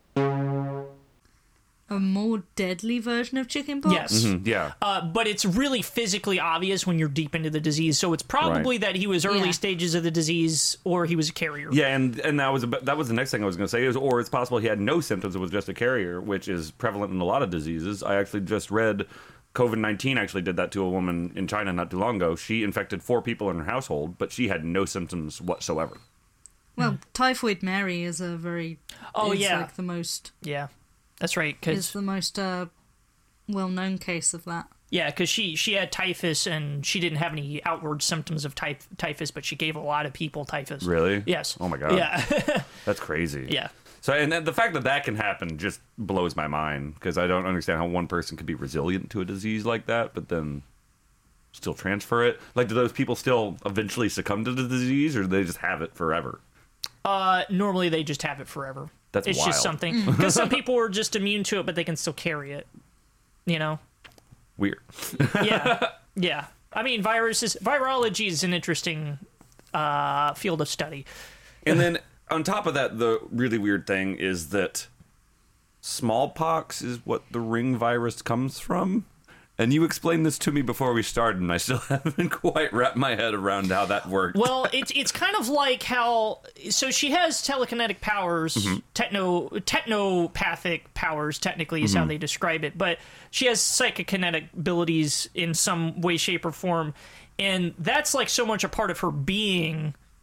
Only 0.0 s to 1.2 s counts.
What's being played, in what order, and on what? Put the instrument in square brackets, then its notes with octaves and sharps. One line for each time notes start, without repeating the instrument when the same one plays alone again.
[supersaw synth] C#3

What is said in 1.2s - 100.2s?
a more deadly version of chickenpox. yes. Mm, yeah. Uh, but it's really physically obvious when you're deep into the disease. So it's probably Right. that he was early Yeah. stages of the disease or he was a carrier. Yeah, and and that was about, that was the next thing I was going to say is, or it's possible he had no symptoms and was just a carrier, which is prevalent in a lot of diseases. I actually just read COVID nineteen actually did that to a woman in China not too long ago. She infected four people in her household, but she had no symptoms whatsoever. Well, typhoid Mary is a very Oh, is yeah. like the most Yeah, that's right. is Because the most uh, well known case of that. yeah, because she she had typhus and she didn't have any outward symptoms of typh- typhus, but she gave a lot of people typhus. Really? Yes. Oh my god. Yeah. That's crazy. yeah. So, and the fact that that can happen just blows my mind because I don't understand how one person could be resilient to a disease like that, but then still transfer it. Like, do those people still eventually succumb to the disease, or do they just have it forever? Uh, normally they just have it forever. That's it's wild. just something because some people are just immune to it, but they can still carry it. You know. Weird. Yeah. yeah. I mean, viruses. Virology is an interesting uh, field of study. And then on top of that, the really weird thing is that smallpox is what the ring virus comes from. And you explained this to me before we started, and I still haven't quite wrapped my head around how that worked. Well, it's it's kind of like how so she has telekinetic powers, Mm-hmm. techno technopathic powers. Technically, is Mm-hmm. how they describe it, but she has psychokinetic abilities in some way, shape, or form, and that's like so much a part of her being